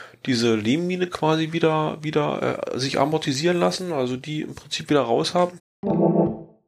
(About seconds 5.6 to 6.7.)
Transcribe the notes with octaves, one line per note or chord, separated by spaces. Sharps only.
E3 F3 G3 A3